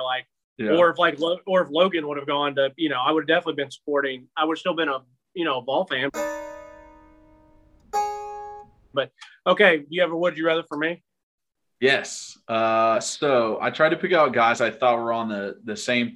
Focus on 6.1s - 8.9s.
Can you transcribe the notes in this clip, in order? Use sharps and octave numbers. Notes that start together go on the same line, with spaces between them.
D#4 B4 D5 A5
G#4 C#5 G#5